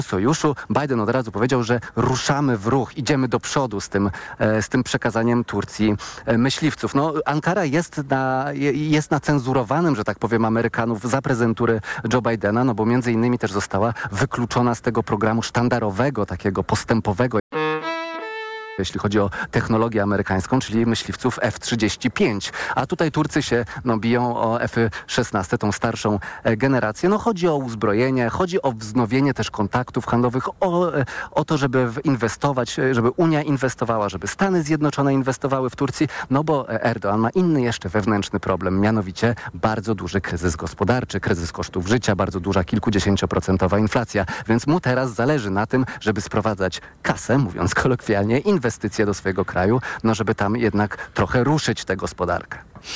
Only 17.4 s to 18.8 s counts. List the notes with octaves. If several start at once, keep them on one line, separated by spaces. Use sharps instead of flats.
D#3
E4
A4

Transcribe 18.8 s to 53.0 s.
jeśli chodzi o technologię amerykańską, czyli myśliwców F-35. A tutaj Turcy się no, biją o F-16, tą starszą e, generację. No chodzi o uzbrojenie, chodzi o wznowienie też kontaktów handlowych, o, o to, żeby inwestować, żeby Unia inwestowała, żeby Stany Zjednoczone inwestowały w Turcji, no bo Erdoğan ma inny jeszcze wewnętrzny problem, mianowicie bardzo duży kryzys gospodarczy, kryzys kosztów życia, bardzo duża kilkudziesięcioprocentowa inflacja, więc mu teraz zależy na tym, żeby sprowadzać kasę, mówiąc kolokwialnie, inwestycje do swojego kraju, no żeby tam jednak trochę ruszyć tę gospodarkę.